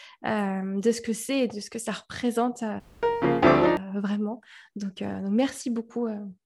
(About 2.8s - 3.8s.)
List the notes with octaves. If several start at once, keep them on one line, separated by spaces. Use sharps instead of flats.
A#4
C#3 F3 A#3
D2 F3 G3 A3 C4 D6
F3 D4 D#4